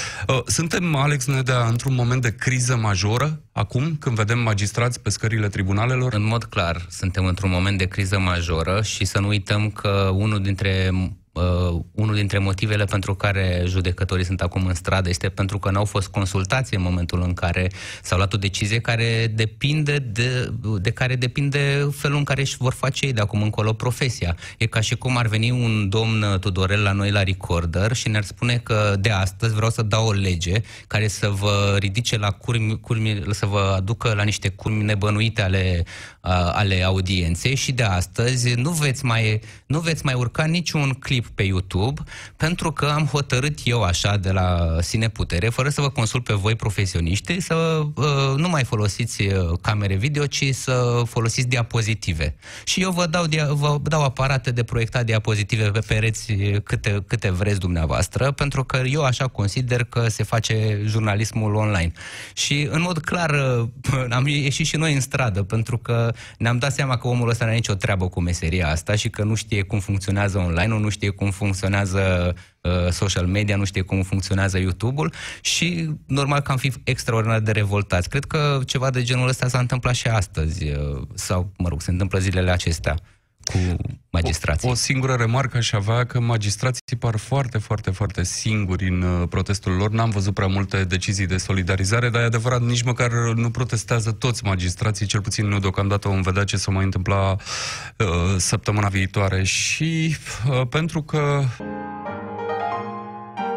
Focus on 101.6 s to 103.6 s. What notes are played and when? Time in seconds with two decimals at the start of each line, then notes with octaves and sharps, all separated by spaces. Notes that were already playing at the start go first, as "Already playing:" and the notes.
Already playing: F2 D3 G#3 G#4 C5
102.05 G#2 G3 A#3 A#4 D5
102.27 G#4
102.38 A#4
102.49 D#5 G5
102.60 F5 G#5
102.71 A#2 G#3 G#5 C6
103.37 G3 A#3 G5 A#5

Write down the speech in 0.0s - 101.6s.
Uh, Suntem, Alex Nedea, într-un moment de criză majoră, acum, când vedem magistrați pe scările tribunalelor? În mod clar, suntem într-un moment de criză majoră și să nu uităm că unul dintre uh, unul dintre motivele pentru care judecătorii sunt acum în stradă este pentru că n-au fost consultați în momentul în care s-au luat o decizie care depinde de, de care depinde felul în care își vor face ei de acum încolo profesia. E ca și cum ar veni un domn Tudorel la noi la Recorder și ne-ar spune că de astăzi vreau să dau o lege care să vă ridice la curmi, curmi să vă aducă la niște curmi nebănuite ale, a, ale audienței și de astăzi nu veți mai, nu veți mai urca niciun clip clip pe YouTube pentru că am hotărât eu așa de la sine putere, fără să vă consult pe voi profesioniști, să uh, nu mai folosiți uh, camere video, ci să folosiți diapozitive. Și eu vă dau, dia- vă dau aparate de proiectat diapozitive pe pereți uh, câte, câte vreți dumneavoastră, pentru că eu așa consider că se face jurnalismul online. Și în mod clar uh, am ieșit și noi în stradă, pentru că ne-am dat seama că omul ăsta nu are nicio treabă cu meseria asta și că nu știe cum funcționează online, nu știe cum funcționează uh, social media, nu știe cum funcționează YouTube-ul și normal că am fi extraordinar de revoltați. Cred că ceva de genul ăsta s-a întâmplat și astăzi, uh, sau, mă rog, se întâmplă zilele acestea cu magistrații. O, o singură remarcă aș avea că magistrații par foarte, foarte, foarte singuri în uh, protestul lor. N-am văzut prea multe decizii de solidarizare, dar e adevărat, nici măcar nu protestează toți magistrații, cel puțin nu deocamdată vom vedea ce se mai întâmpla uh, săptămâna viitoare. Și uh, pentru că,